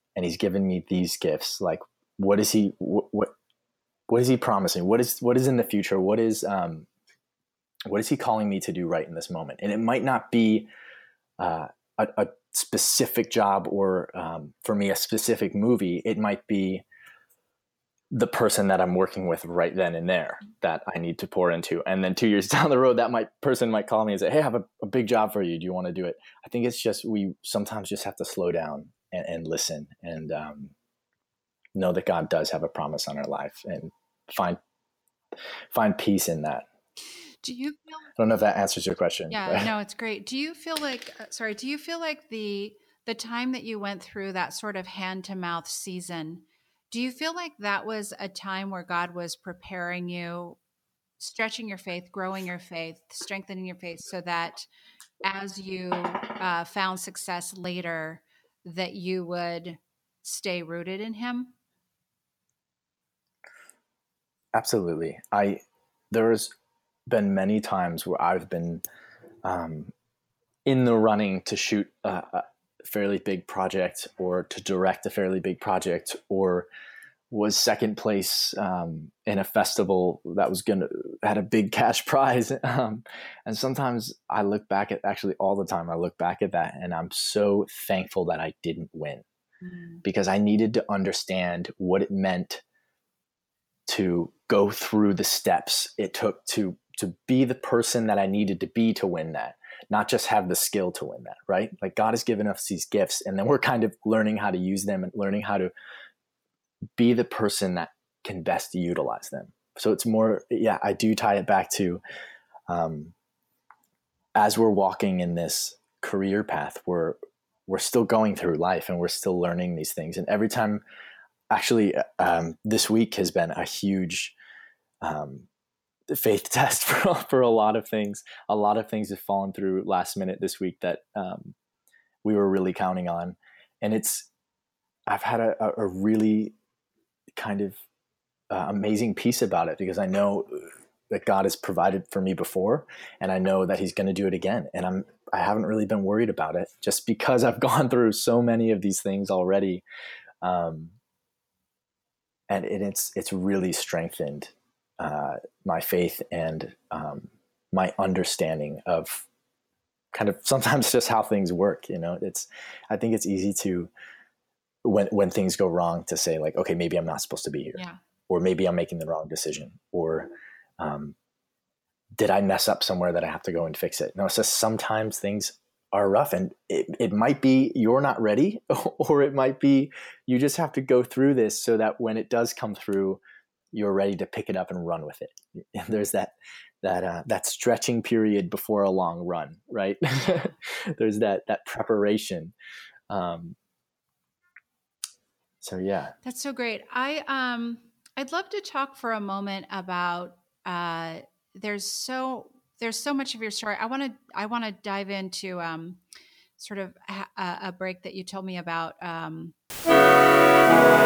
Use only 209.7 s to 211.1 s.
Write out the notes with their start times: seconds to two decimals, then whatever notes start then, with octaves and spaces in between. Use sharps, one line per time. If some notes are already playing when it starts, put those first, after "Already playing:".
209.86 C#3 F#3 B3 E4
210.66 F#2 C#3 E3 G#3 B3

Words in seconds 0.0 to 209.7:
and He's given me these gifts. Like, what is he what, what what is he promising? What is what is in the future? What is um what is he calling me to do right in this moment? And it might not be uh, a, a, specific job or um, for me a specific movie. It might be the person that i'm working with right then and there that i need to pour into. And then two years down the road that might person might call me and say hey i have a, a big job for you. Do you want to do it? I think it's just we sometimes just have to slow down and, and listen and um, know that God does have a promise on our life and find find peace in that. Do you feel I don't know if that answers your question. Yeah, no, it's great. Do you feel like uh, sorry, do you feel like the the time that you went through that sort of hand to mouth season, do you feel like that was a time where God was preparing you, stretching your faith, growing your faith, strengthening your faith so that as you uh, found success later, that you would stay rooted in Him? Absolutely. I there's been many times where I've been um, in the running to shoot a, a, fairly big project or to direct a fairly big project or was second place um, in a festival that was gonna had a big cash prize um, and sometimes i look back at actually all the time i look back at that and i'm so thankful that i didn't win mm. because i needed to understand what it meant to go through the steps it took to to be the person that I needed to be to win that. not just have the skill to win that, right? Like God has given us these gifts, and then we're kind of learning how to use them and learning how to be the person that can best utilize them. So it's more, yeah, I do tie it back to um, as we're walking in this career path, we're we're still going through life and we're still learning these things. And every time, actually, um, this week has been a huge um, faith test for for a lot of things. A lot of things have fallen through last minute this week that um, we were really counting on, and it's I've had a, a really kind of uh, amazing peace about it because I know that God has provided for me before, and I know that He's going to do it again. And I'm I haven't really been worried about it just because I've gone through so many of these things already, um, and it, it's it's really strengthened uh, my faith and um, my understanding of kind of sometimes just how things work. You know, it's I think it's easy to when when things go wrong to say like, okay, maybe I'm not supposed to be here, yeah. or maybe I'm making the wrong decision, or um, did I mess up somewhere that I have to go and fix it? No, it's just sometimes things are rough and it, it might be you're not ready or it might be you just have to go through this so that when it does come through you're ready to pick it up and run with it. There's that that uh, that stretching period before a long run right? There's that that preparation. Um, so yeah. That's so great. I um i'd love to talk for a moment about uh there's so there's so much of your story. I want to I want to dive into um, sort of a, a, break that you told me about um,